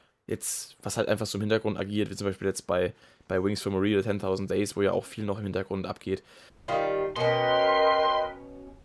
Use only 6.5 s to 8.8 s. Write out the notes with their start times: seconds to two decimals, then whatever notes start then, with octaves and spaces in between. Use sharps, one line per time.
6.68 D#3 G3 F4
7.16 B2 C#4 A#4 B4 D#5 G5 C6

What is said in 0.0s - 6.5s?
jetzt, was halt einfach so im Hintergrund agiert, wie zum Beispiel jetzt bei, bei Wings for Maria 10.000 Days, wo ja auch viel noch im Hintergrund abgeht.